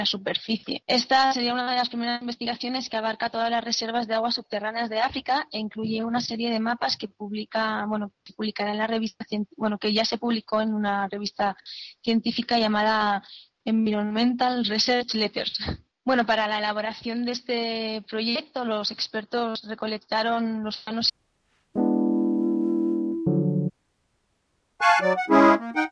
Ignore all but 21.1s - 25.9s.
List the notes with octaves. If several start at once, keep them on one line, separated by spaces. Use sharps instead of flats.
G#3 B3 D4 E4
D3 F3 F#3
F5 G#5 A5 C#6 F#6
F#3 D5
F#5
G#3 C#4 E4 G#4
A#3
D#4 F#5 G5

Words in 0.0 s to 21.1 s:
superficie. Esta sería una de las primeras investigaciones que abarca todas las reservas de aguas subterráneas de África e incluye una serie de mapas que publica bueno que publicará en la revista bueno que ya se publicó en una revista científica llamada Environmental Research Letters. Bueno, para la elaboración de este proyecto, los expertos recolectaron los planos